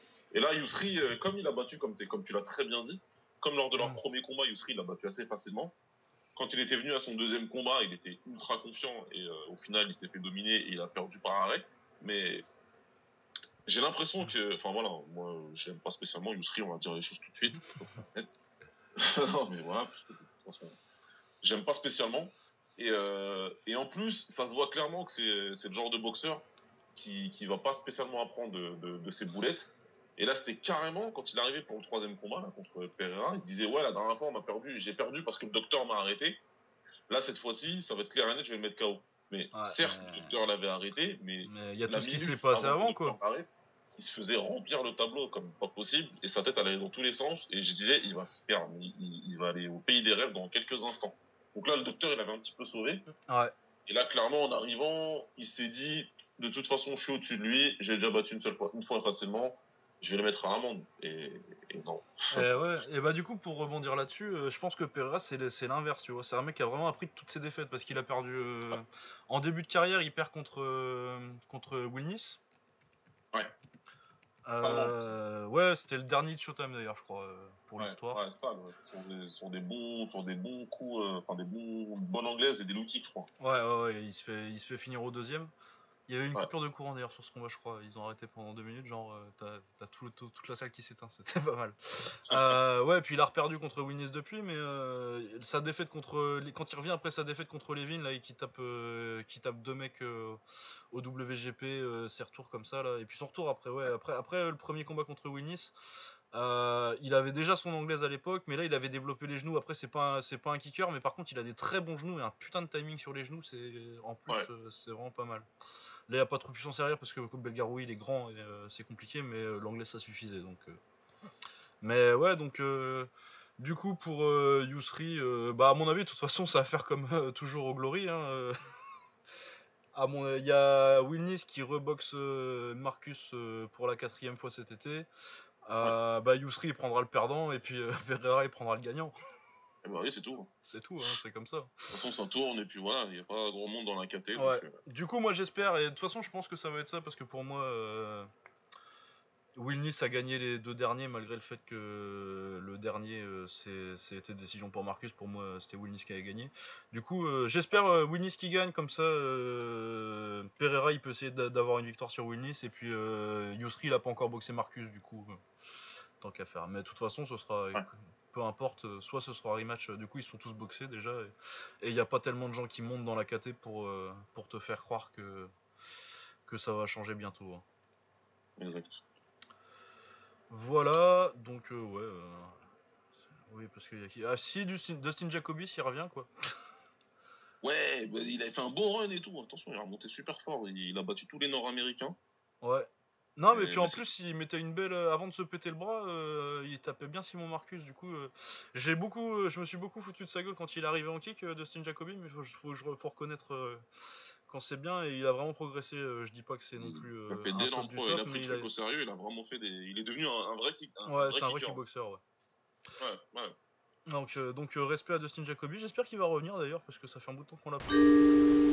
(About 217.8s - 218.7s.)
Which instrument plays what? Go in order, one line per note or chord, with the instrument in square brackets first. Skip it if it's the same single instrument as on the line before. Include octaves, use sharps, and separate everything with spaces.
[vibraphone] D4 G4 G#4 A#4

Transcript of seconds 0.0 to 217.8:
Et là, Yousri, comme il a battu, comme tu l'as très bien dit, comme lors de leur Mm. premier combat, Yousri l'a battu assez facilement. Quand il était venu à son deuxième combat, il était ultra confiant et euh, au final, il s'est fait dominer et il a perdu par arrêt. Mais j'ai l'impression que, enfin voilà, moi, j'aime pas spécialement Yousri, on va dire les choses tout de suite. non, mais voilà, parce que de toute façon, j'aime pas spécialement. Et, euh, en plus, ça se voit clairement que c'est le genre de boxeur qui, qui va pas spécialement apprendre de ses boulettes. Et là, c'était carrément, quand il arrivé pour le troisième combat, là, contre Pereira, il disait, ouais, la dernière fois, on m'a perdu, j'ai perdu parce que le docteur m'a arrêté. Là, cette fois-ci, ça va être clair et net, je vais le mettre KO. Mais Ouais, certes, le docteur l'avait arrêté, mais Mais il y a tout ce qui s'est passé avant avant, quoi. arrête, il se faisait remplir le tableau comme pas possible, et sa tête allait dans tous les sens, et je disais, il va se perdre, il, il- il va aller au pays des rêves dans quelques instants. Donc là, le docteur, il avait un petit peu sauvé, Ouais. et là, clairement, en arrivant, il s'est dit, de toute façon, je suis au-dessus de lui, j'ai déjà battu une seule fois, une fois facilement, je vais le mettre à l'amende. Et, et non. Et ouais, et bah du coup pour rebondir là-dessus, euh, je pense que Pereira c'est l'inverse, tu vois. C'est un mec qui a vraiment appris de toutes ses défaites parce qu'il a perdu euh, en début de carrière, il perd contre euh, contre Wilnis. Ouais. Euh, ouais, c'était le dernier de Showtime d'ailleurs, je crois, pour Ouais, l'histoire. ouais, ça, ouais. Sur des, bons, sur des bons coups, euh, enfin, des bons, bonnes anglaises et des low kicks, je crois. Ouais, ouais, ouais, il se fait, il se fait finir au deuxième. Il y avait une Ouais. coupure de courant d'ailleurs sur ce combat, je crois. Ils ont arrêté pendant deux minutes, genre euh, t'as tout, tout- toute la salle qui s'éteint, c'était pas mal. Euh, ouais, puis il a reperdu contre Winnis depuis, mais euh, sa défaite contre, quand il revient après sa défaite contre Levin là, et qui tape, euh, qui tape deux mecs au WGP, ses retours comme ça là, et puis son retour après, ouais, après, après le premier combat contre Winnis. Euh, il avait déjà son anglaise à l'époque, mais là il avait développé les genoux. Après c'est pas c'est pas un kicker, mais par contre il a des très bons genoux et un putain de timing sur les genoux. C'est en plus Ouais. euh, c'est vraiment pas mal. Là il a pas trop de puissance arrière parce que comme Belgaroui il est grand et euh, c'est compliqué, mais euh, l'anglais ça suffisait donc. euh. Mais ouais donc euh, du coup pour euh, Yousri, euh, bah à mon avis de toute façon ça va faire comme euh, toujours au Glory. Hein. À mon, il y a Wilnis qui reboxe Marcus euh, pour la quatrième fois cet été. Euh, Bah Yousri il prendra le perdant et puis euh, Pereira il prendra le gagnant. Et bah oui, c'est tout. C'est tout, hein, c'est comme ça. De toute façon, ça tourne, et puis voilà, il n'y a pas grand monde dans la KT. donc, euh, Du coup moi j'espère et de toute façon je pense que ça va être ça parce que pour moi euh, Wilnis a gagné les deux derniers malgré le fait que le dernier euh, c'était décision pour Marcus. Pour moi, c'était Wilnis qui avait gagné. Du coup, euh, j'espère euh, Wilnis qui gagne comme ça. euh, Pereira il peut essayer d'a- d'avoir une victoire sur Wilnis et puis Yusri il a pas encore boxé Marcus du coup. tant qu'à faire. Mais de toute façon, ce sera peu importe. euh, Soit ce sera un rematch. euh, Du coup, ils sont tous boxés déjà et il n'y a pas tellement de gens qui montent dans la KT pour euh, pour te faire croire que que ça va changer bientôt. hein. Exact. Voilà, donc euh, ouais. euh, oui, parce qu'il y a qui Ah, si, Dustin, Dustin Jacobis, il revient quoi. Ouais, bah, il avait fait un bon run et tout. Attention, il a remonté super fort. Il, il a battu tous les Nord-Américains. Ouais. Non, mais Mais- puis en mais plus, il mettait une belle. euh, Avant de se péter le bras, euh, il tapait bien Simon Marcus. Du coup, euh, j'ai beaucoup, euh, je me suis beaucoup foutu de sa gueule quand il est arrivé en kick, euh, Dustin Jacobi, mais faut, faut, faut, faut reconnaître quand c'est bien et il a vraiment progressé. je dis pas que c'est non plus. il fait dès top il a pris le truc a- au sérieux. Il a vraiment fait des. Il est devenu un, un vrai kick. Un, Ouais, c'est un vrai kicker. kickboxer, ouais. Ouais, ouais. Donc, euh, donc euh, respect à Dustin Jacobi. J'espère qu'il va revenir d'ailleurs parce que ça fait un bout de temps qu'on l'a